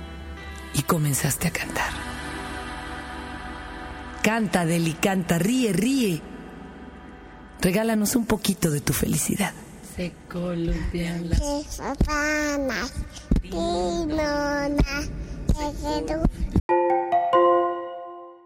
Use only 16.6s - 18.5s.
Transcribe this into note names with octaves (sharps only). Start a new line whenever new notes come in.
F4 C5 A5
G5
F5
F4 C5 C6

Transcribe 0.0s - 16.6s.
y comenzaste a cantar. Canta, Deli, canta, ríe, ríe. Regálanos un poquito de tu felicidad. Se columpian las Panas, Dinona, Tejeru,